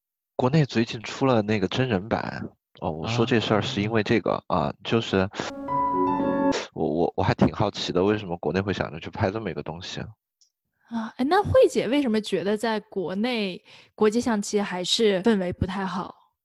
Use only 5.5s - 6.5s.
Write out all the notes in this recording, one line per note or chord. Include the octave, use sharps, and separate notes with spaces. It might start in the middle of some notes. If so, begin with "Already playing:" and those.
Already playing: C#4
C#3 B5
F#3
A5
C#4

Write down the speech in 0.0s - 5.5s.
国内最近出了那个真人版。哦，我说这事儿是因为这个啊，就是